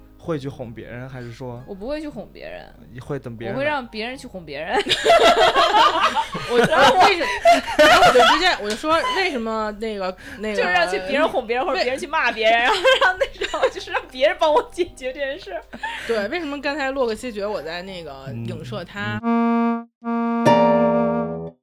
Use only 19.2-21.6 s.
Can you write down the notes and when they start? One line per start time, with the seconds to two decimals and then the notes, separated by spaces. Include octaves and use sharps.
19.23 A#3
20.04 A#3
20.45 E2 D5 A#5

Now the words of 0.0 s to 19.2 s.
会去哄别人，还是说我不会去哄别人，你会等别人？我会让别人去哄别人。我然后为什么？然后我就直接我就说为什么那个那个 就是让去别人哄别人，或者别人去骂别人，然后让那种就是让别人帮我解决这件事。对，为什么刚才洛克西觉得我在那个嗯影射他？